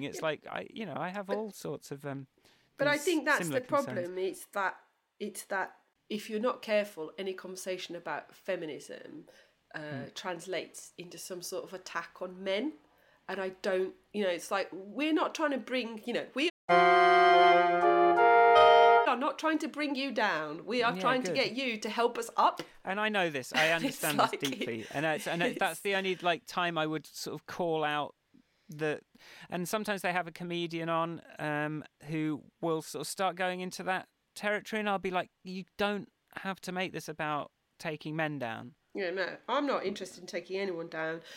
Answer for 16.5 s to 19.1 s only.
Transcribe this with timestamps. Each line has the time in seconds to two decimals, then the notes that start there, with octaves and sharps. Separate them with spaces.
16.70 F3 F#4 C6
17.82 F4 G#4 D5
18.17 G#4 A#4 F5
18.55 D#5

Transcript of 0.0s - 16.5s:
It's like I, you know, I have all sorts of um. But I think that's the concerns. problem. It's that it's that if you're not careful, any conversation about feminism uh, Hmm. translates into some sort of attack on men. And I don't, you know, it's like we're not trying to bring, you know, we